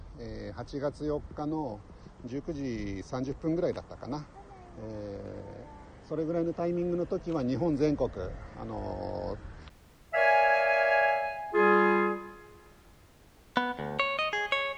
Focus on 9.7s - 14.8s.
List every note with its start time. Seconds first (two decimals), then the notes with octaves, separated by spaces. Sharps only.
10.14 A#4 C#5 D5 E5 F5 G#5
11.54 G3 F4 G#4
13.57 B3
13.79 D2
14.00 C#5
14.19 D#5
14.33 G#4
14.52 C#5